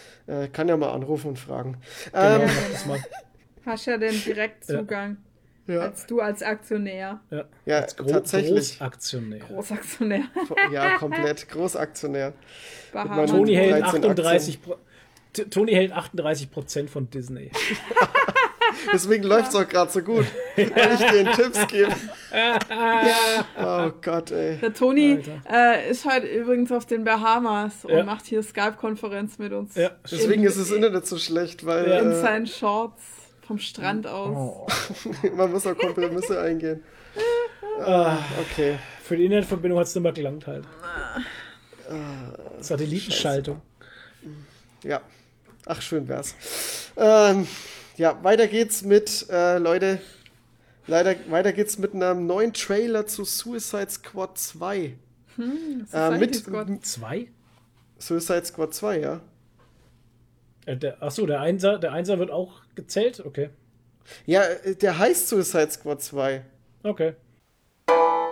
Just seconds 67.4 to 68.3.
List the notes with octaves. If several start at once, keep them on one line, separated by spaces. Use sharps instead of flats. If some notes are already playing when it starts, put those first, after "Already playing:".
E3 A3 B4 D5